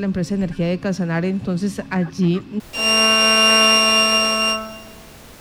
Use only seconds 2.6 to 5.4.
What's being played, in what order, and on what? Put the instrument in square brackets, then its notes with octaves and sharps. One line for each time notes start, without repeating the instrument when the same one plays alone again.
[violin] A3 F7